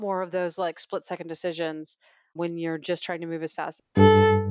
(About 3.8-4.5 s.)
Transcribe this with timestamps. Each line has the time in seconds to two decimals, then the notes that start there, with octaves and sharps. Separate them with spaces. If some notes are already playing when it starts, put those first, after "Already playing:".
3.97 G2 A4